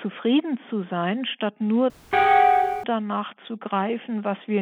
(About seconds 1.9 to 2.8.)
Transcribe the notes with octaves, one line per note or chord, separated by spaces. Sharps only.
G4 G#4 F#5 G5